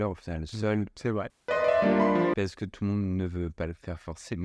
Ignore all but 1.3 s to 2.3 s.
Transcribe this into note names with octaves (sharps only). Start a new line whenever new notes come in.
B4 D5 D#5 C6
D5 E5
G3 A#3 D4 F4
B5 C6
F3